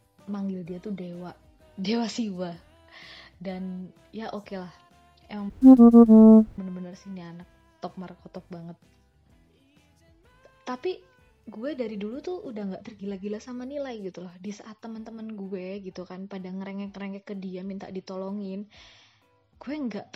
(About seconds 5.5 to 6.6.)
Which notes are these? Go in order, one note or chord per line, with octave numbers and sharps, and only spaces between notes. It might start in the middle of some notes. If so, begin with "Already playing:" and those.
C4
A#3
A#3
A3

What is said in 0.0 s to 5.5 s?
manggil dia tuh dewa dewa siwa dan ya oke okay lah. Emang